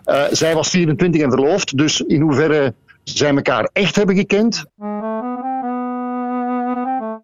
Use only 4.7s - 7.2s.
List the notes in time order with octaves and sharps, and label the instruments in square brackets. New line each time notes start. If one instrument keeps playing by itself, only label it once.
[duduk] G#3
A3
B3
B3
C4
B3
B3
C4
A3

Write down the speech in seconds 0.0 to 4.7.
Uh, zij was 24 en verloofd, dus in hoeverre zij elkaar echt hebben gekend.